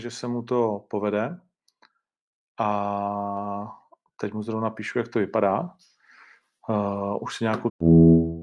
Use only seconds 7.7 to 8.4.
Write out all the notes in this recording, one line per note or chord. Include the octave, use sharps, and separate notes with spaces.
E2